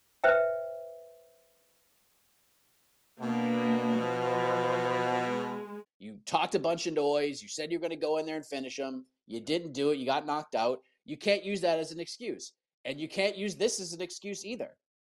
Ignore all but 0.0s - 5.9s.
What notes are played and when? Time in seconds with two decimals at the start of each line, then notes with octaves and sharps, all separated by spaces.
0.24 B4 C5 E5 G5
3.20 B2 A#3 D4
3.99 F3
5.29 G#3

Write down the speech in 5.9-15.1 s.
You talked a bunch of noise. You said you're going to go in there and finish him. You didn't do it. You got knocked out. You can't use that as an excuse. And you can't use this as an excuse either.